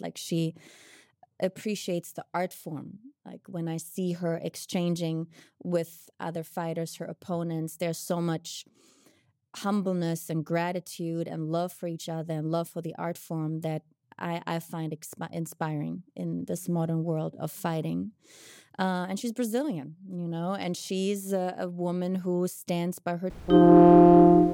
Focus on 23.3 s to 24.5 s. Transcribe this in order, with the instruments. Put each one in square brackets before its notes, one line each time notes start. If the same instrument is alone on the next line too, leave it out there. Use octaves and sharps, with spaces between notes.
[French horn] F3 [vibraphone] D#4 G4